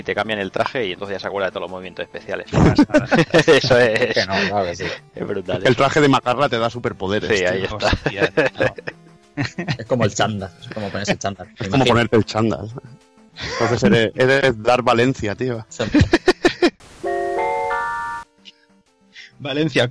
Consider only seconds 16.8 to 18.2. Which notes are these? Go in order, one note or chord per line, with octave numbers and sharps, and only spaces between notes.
F4 G4 C#5 F5 A#6
A#4 C#5 F#5 A5 C7
A#5 D6 F6 F#6 A6